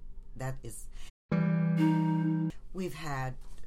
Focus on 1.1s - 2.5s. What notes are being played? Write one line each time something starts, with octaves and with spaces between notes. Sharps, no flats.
E3 G3
D#4